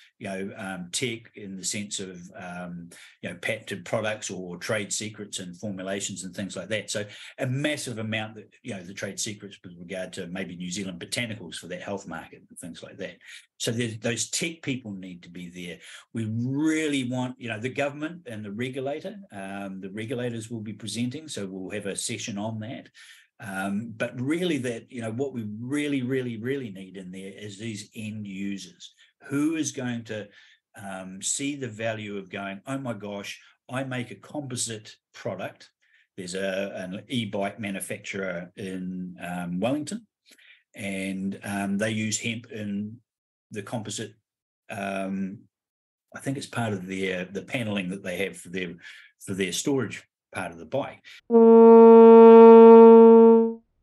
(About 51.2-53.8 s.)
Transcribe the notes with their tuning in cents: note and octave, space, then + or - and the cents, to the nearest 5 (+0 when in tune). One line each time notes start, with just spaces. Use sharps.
A#3 -40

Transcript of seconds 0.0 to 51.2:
you know um, tech in the sense of um, you know patented products or trade secrets and formulations and things like that. So a massive amount that you know the trade secrets with regard to maybe New Zealand botanicals for that health market and things like that. So those tech people need to be there. We really want you know the government and the regulator. Um, the regulators will be presenting, so we'll have a session on that. Um, but really, that you know, what we really, really, really need in there is these end users. Who is going to um, see the value of going? Oh my gosh, I make a composite product. There's a an e-bike manufacturer in um, Wellington, and um, they use hemp in the composite. Um, I think it's part of their the paneling that they have for their for their storage part of the bike.